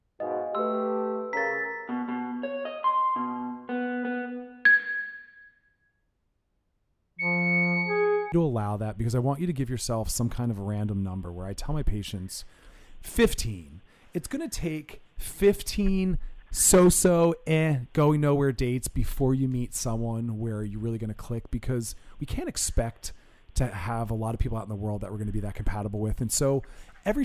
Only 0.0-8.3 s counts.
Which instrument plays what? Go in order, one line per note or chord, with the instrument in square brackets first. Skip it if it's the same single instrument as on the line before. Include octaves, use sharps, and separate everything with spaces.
[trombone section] G#2 B2 [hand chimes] D#5 F5 G#5
[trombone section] A3 G4 [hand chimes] B4 C6 [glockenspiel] E6
[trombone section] C#3 [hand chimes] A#4 A#5 [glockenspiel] A6 B6
[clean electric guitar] B2
B2
C#5
D#5
C6
B2
B3
B3
[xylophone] G#6
[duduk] F3 [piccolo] C#7
[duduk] G#4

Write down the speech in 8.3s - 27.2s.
to allow that because I want you to give yourself some kind of random number where I tell my patients 15 it's going to take 15 so-so eh going nowhere dates before you meet someone where you're really going to click because we can't expect to have a lot of people out in the world that we're going to be that compatible with and so every